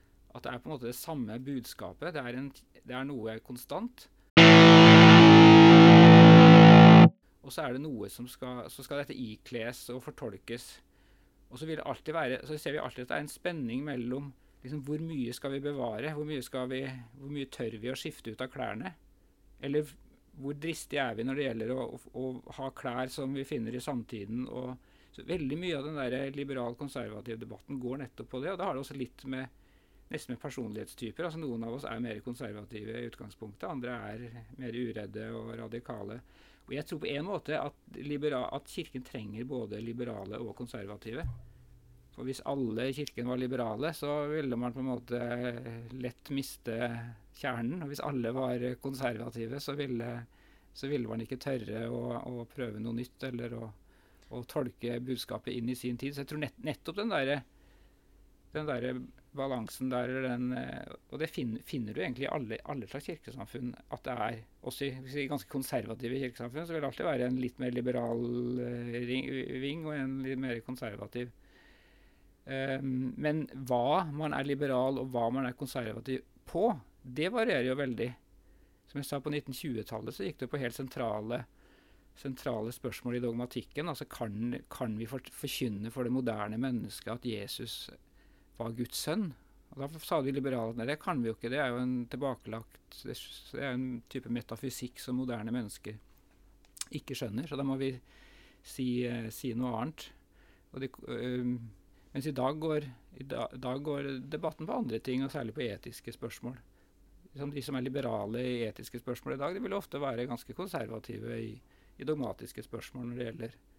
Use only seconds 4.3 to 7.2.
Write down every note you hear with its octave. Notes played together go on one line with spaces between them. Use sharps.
A2 E3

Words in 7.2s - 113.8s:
og så er det noe som skal, så skal dette ikles og fortolkes. Og så vil det alltid være, så ser vi alltid at det er en spenning mellom liksom, hvor mye skal vi bevare, hvor mye, skal vi, hvor mye tør vi å skifte ut av klærne? Eller hvor dristige er vi når det gjelder å, å, å ha klær som vi finner i samtiden? Og, så veldig mye av den der liberal-konservativ debatten går nettopp på det. Og da har det også litt med nesten med personlighetstyper. altså Noen av oss er mer konservative i utgangspunktet, andre er mer uredde og radikale. Og jeg tror på en måte at, libera- at Kirken trenger både liberale og konservative. For hvis alle i Kirken var liberale, så ville man på en måte lett miste kjernen. Og hvis alle var konservative, så ville, så ville man ikke tørre å, å prøve noe nytt eller å, å tolke budskapet inn i sin tid. Så jeg tror nett, nettopp den derre den der balansen der, den, eh, og det finner, finner du egentlig i alle, alle slags kirkesamfunn. At det er, også i, er ganske konservative kirkesamfunn, så vil det alltid være en litt mer liberal eh, ring, ving og en litt mer konservativ. Um, men hva man er liberal og hva man er konservativ på, det varierer jo veldig. Som jeg sa, på 1920-tallet så gikk det på helt sentrale, sentrale spørsmål i dogmatikken. Altså kan, kan vi for, forkynne for det moderne mennesket at Jesus var Guds sønn? Og da sa de liberale at det kan vi jo ikke. Det er jo en tilbakelagt Det er en type metafysikk som moderne mennesker ikke skjønner. Så da må vi si, eh, si noe annet. De, øh, mens i dag, går, i da, dag går debatten på andre ting, og særlig på etiske spørsmål. Som de som er liberale i etiske spørsmål i dag, de vil ofte være ganske konservative i, i dogmatiske spørsmål når det gjelder